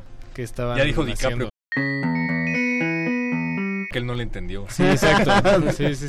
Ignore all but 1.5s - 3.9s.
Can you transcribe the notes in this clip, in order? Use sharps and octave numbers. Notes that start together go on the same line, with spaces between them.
A#6
C#3 B6
E2
C#7
E2
D#7
B3 C#7
E3
B3
E2
G3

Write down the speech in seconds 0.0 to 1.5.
que estaban Ya dijo DiCaprio haciendo.